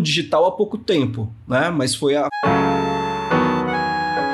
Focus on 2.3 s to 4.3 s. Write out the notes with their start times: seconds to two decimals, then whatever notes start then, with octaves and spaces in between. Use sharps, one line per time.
2.32 G#5
2.43 C#2 C#3 F#3 A3 C#4 A5
3.31 E2 D#3 F#3 B3 F#4
3.67 F#5
3.73 G#5
4.17 C#4 G#4 B4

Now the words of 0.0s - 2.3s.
digital há pouco tempo, né? Mas foi a